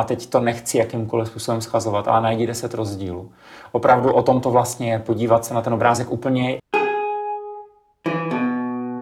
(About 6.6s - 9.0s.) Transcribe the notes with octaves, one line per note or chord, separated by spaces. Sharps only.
G#4
E3
B2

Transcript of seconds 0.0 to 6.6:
teď to nechci jakýmkoliv způsobem schazovat, ale najdi deset rozdílů. Opravdu o tom to vlastně je, podívat se na ten obrázek úplně